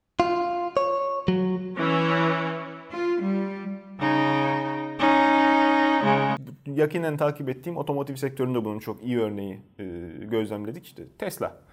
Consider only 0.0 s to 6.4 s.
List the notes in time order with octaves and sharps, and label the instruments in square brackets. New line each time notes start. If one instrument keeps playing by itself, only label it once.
[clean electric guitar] F4
C#5
F#3
[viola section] E3 C#4
[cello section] F4
G3
[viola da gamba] C#3 D#4
C#4 D#4
C#3 G#3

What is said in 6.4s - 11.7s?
yakinen takip ettiğim otomotiv sektöründe bunun çok iyi örneği e, gözlemledik. İşte Tesla.